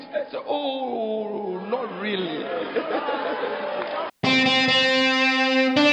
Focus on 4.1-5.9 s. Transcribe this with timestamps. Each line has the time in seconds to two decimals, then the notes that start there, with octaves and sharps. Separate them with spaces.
4.25 C4
4.46 C4
4.68 C4
5.77 D4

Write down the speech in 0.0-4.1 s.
I said, Oh, not really.